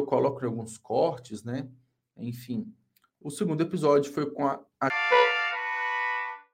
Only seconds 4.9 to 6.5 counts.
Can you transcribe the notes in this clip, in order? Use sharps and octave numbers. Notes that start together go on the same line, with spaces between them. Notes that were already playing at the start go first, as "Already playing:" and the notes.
Already playing: F#4 A4 D5 F5
B4
D4 F#4 B4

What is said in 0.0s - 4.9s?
eu coloco alguns cortes, né? Enfim, o segundo episódio foi com a, a